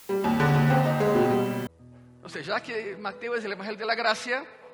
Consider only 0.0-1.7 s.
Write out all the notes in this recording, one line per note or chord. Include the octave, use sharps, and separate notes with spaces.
G3
D#2
D3
D#2
C4
D#4
G#3
B2
G3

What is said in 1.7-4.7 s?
O que Mateo es el Evangelio de la gracia,